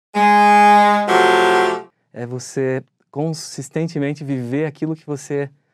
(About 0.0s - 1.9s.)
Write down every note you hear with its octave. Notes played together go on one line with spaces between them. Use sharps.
G#3
C3 F3 F#3 A3 F#4 G4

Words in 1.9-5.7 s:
é você consistentemente viver aquilo que você